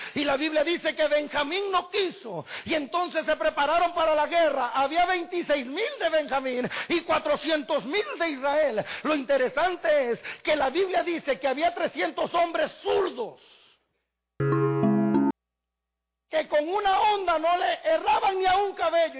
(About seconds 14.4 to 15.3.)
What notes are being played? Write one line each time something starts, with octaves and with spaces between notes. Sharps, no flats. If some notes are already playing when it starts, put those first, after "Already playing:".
Already playing: C#3 E4 G#4
E4
G#3
C#4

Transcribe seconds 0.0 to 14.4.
Y la Biblia dice que Benjamín no quiso. Y entonces se prepararon para la guerra. Había 26 mil de Benjamín y 400 mil de Israel. Lo interesante es que la Biblia dice que había 300 hombres zurdos.